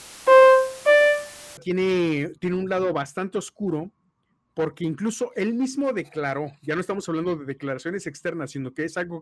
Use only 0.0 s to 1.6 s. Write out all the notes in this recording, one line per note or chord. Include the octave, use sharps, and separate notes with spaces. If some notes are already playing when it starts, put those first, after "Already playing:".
C5
D5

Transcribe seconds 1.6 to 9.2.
tiene, tiene un lado bastante oscuro, porque incluso él mismo declaró, ya no estamos hablando de declaraciones externas, sino que es algo